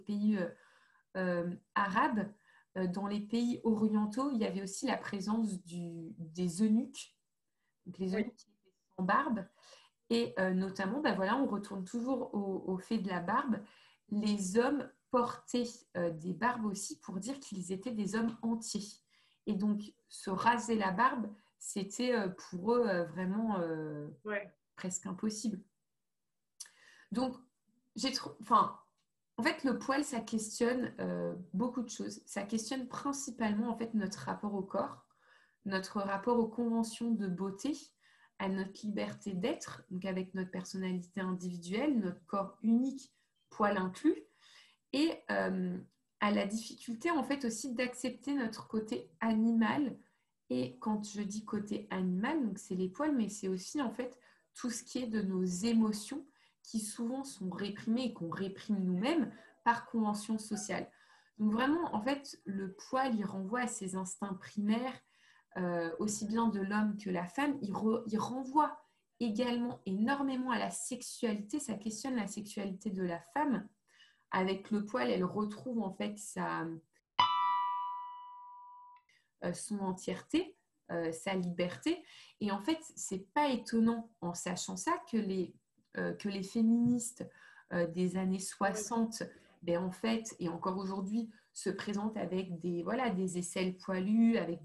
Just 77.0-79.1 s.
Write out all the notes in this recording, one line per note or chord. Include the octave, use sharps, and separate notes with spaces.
B5 D6 E6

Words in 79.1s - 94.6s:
euh, son entièreté, euh, sa liberté. Et en fait, c'est pas étonnant en sachant ça que les, que les féministes des années 60, ben, en fait, et encore aujourd'hui, se présente avec des, voilà, des aisselles poilues, avec